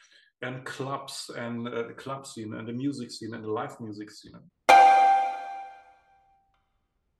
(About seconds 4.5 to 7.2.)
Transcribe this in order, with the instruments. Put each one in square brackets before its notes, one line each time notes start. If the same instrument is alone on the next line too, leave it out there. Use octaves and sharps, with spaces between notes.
[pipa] F5 G5